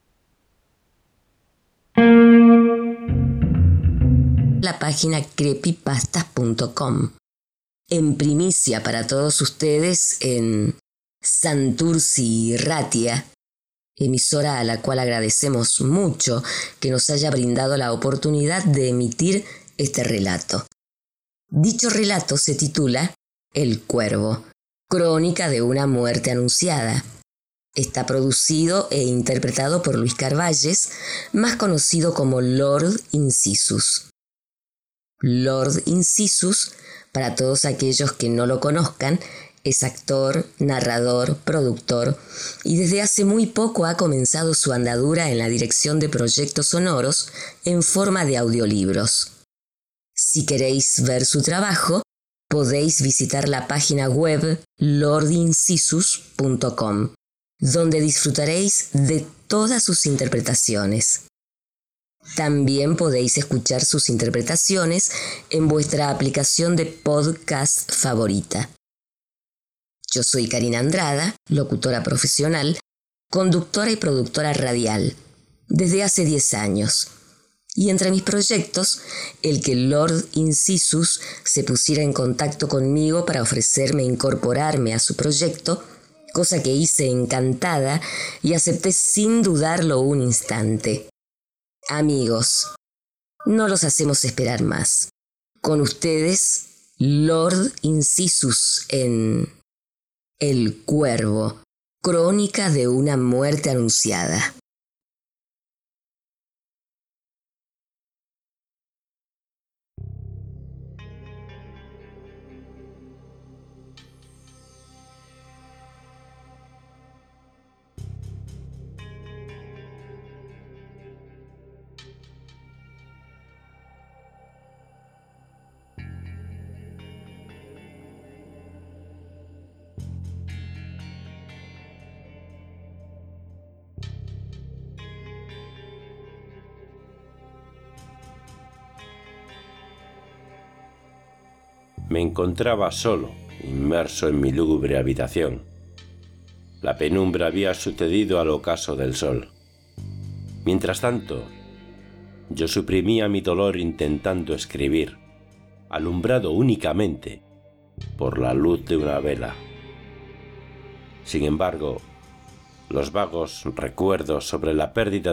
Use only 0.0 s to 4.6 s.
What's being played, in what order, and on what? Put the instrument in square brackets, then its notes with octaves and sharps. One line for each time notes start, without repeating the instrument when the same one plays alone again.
[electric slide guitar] A#3
[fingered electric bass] F1 C2 A#3 C4
D#1 D3 F3 B3
F2
A#1 E2
D#2 C3 B3 C4
A#2 C#3 A#3